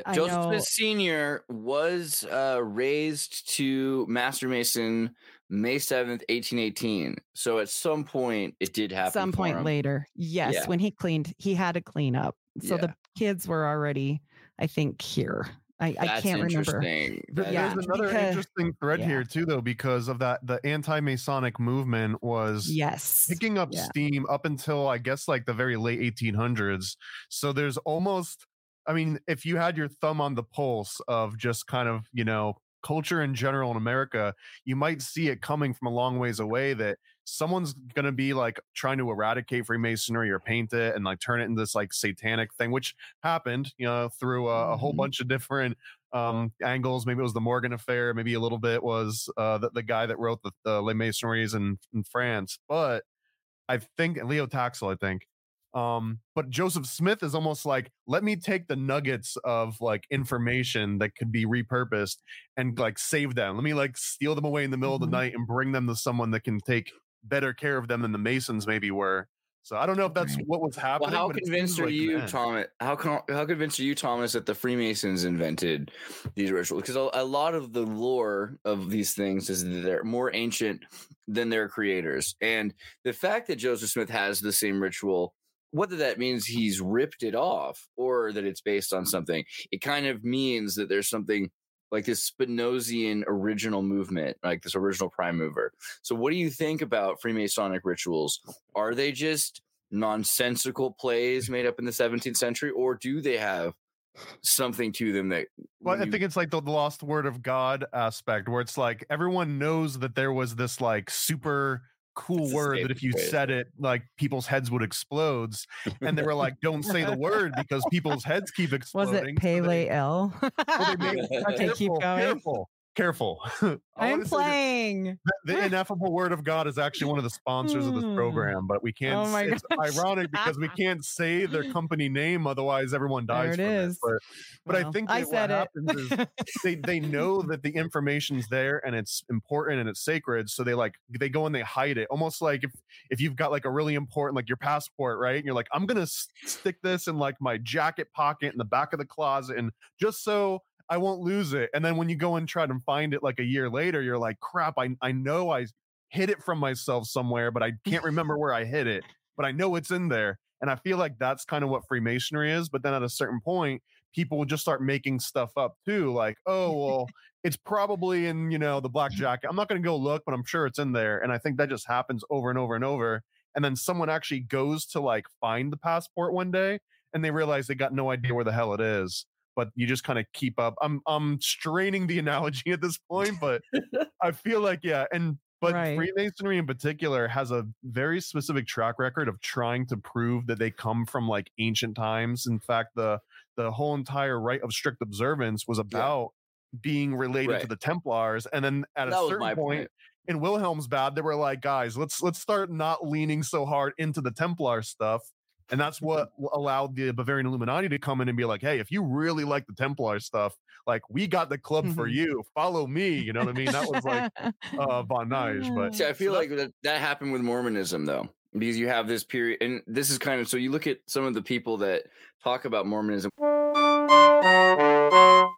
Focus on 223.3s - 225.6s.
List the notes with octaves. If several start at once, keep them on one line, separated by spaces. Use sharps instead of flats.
D4
D4 D6
D4 C6
F#3 A#5
D3
F#3 C6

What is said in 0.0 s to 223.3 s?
I Joseph know- Smith Sr. was uh, raised to Master Mason May 7th, 1818. So at some point it did happen. some for point him. later, yes, Yeah. when he cleaned, he had to clean up. So Yeah. the kids were already, I think, here. I, I can't remember. interesting. That Yeah, There's another because- interesting thread yeah. here too, though, because of that the anti-Masonic movement was Yes. picking up Yeah. steam up until I guess like the very late 1800s. So there's almost, I mean, if you had your thumb on the pulse of just kind of, you know, culture in general in America, you might see it coming from a long ways away that someone's going to be like trying to eradicate Freemasonry or paint it and like turn it into this like satanic thing, which happened, you know, through a, a whole Mhm. bunch of different um angles maybe it was the morgan affair maybe a little bit was uh the, the guy that wrote the, the les masonries in, in france but i think leo taxil i think um but joseph smith is almost like let me take the nuggets of like information that could be repurposed and like save them let me like steal them away in the middle of Mhm. the night and bring them to someone that can take better care of them than the masons maybe were so i don't know if that's Right. what was well, happening how but convinced are like you, then. Thomas? How con- how convinced are you, Thomas, that the Freemasons invented these rituals? Because a, a lot of the lore of these things is that they're more ancient than their creators, and the fact that Joseph Smith has the same ritual, whether that means he's ripped it off or that it's based on something, it kind of means that there's something like this Spinozian original movement, like this original prime mover. So, what do you think about Freemasonic rituals? Are they just nonsensical plays made up in the 17th century, or do they have something to them that? Well, I think it's like the lost word of God aspect, where it's like everyone knows that there was this like super cool It's word that if you way. said it, like people's heads would explode. And they were like, "Don't say the word because people's heads keep exploding. Was exploding." it So Pele L? well, they made- okay, keep going. Careful, careful. I'm wanna say that playing. The ineffable word of God is actually one of the sponsors of this Hmm. program, but we can't. Oh my it's gosh. ironic because we can't say their company name, otherwise everyone dies. There it is. But, but I think I what it. happens is they they know that the information's there and it's important and it's sacred so they like they go and they hide it almost like if if you've got like a really important like your passport right and you're like i'm gonna stick this in like my jacket pocket in the back of the closet and just so I won't lose it. And then when you go and try to find it like a year later, you're like, crap, I, I know I hid it from myself somewhere, but I can't remember where I hid it, but I know it's in there. And I feel like that's kind of what Freemasonry is. But then at a certain point, people will just start making stuff up too. Like, oh, well, it's probably in, you know, the black jacket. I'm not going to go look, but I'm sure it's in there. And I think that just happens over and over and over. And then someone actually goes to like find the passport one day and they realize they got no idea where the hell it is. But you just kind of keep up. I'm I'm straining the analogy at this point, but I feel like yeah, and but Right. Freemasonry in particular has a very specific track record of trying to prove that they come from like ancient times. In fact, the the whole entire rite of strict observance was about being related Right. to the Templars. And then at That a certain point, point. in Wilhelmsbad, they were like, guys, let's let's start not leaning so hard into the Templar stuff. And that's what allowed the Bavarian Illuminati to come in and be like, hey, if you really like the Templar stuff, like we got the club for Mhm. you. Follow me. You know what I mean? That was like uh Von Knigge. But See, I feel so like that, that happened with Mormonism though, because you have this period, and this is kind of so you look at some of the people that talk about Mormonism.